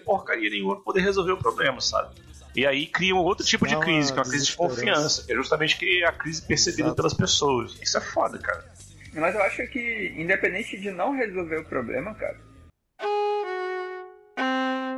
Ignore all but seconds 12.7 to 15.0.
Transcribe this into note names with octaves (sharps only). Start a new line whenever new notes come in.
G#4
F#4
C4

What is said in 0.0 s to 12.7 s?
porcaria nenhuma para poder resolver o problema, sabe? E aí cria um outro tipo de crise, que é uma crise de confiança, que é justamente que é a crise percebida Exato. pelas pessoas. Isso é foda, cara. Mas eu acho que, independente de não resolver o problema, cara,